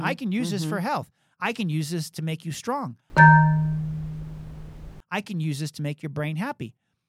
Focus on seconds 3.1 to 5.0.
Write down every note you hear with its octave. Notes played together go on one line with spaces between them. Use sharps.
D#3 A#5 G6 A6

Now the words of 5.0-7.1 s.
I can use this to make your brain happy.